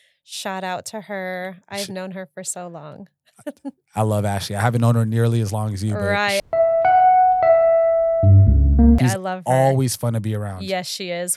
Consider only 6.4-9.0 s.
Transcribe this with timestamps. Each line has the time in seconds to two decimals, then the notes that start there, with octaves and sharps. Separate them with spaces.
6.53 E5
6.85 F#5
7.43 E5
8.23 G2
8.47 C#2
8.79 A#3